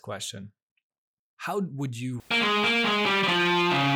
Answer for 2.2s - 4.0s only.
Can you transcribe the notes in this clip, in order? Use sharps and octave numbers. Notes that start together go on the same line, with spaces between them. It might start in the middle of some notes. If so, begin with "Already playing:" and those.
A#3
G#3
A#3
G#3
G3
G3
F3
C#3